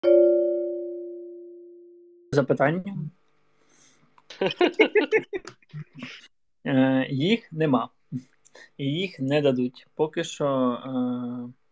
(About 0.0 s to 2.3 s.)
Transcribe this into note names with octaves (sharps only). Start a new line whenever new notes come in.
F4 C#5 D5